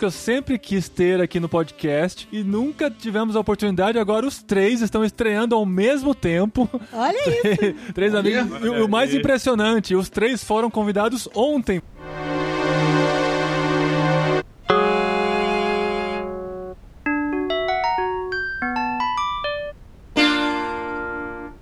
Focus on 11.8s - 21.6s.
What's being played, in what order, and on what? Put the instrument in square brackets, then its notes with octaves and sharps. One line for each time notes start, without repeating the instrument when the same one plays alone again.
[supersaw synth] D#3 D4 F#4 C5
[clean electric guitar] F#3 [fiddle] G#3 F5 [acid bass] G#4
[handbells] D4
F#4
E5
F#5
A#5
F#4
G6
B3
A5
B5
D6
D5
[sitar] A#3 D4 F4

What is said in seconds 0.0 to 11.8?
eu sempre quis ter aqui no podcast e nunca tivemos a oportunidade. Agora os três estão estreando ao mesmo tempo. Olha isso. três amigos. E o mais impressionante, os três foram convidados ontem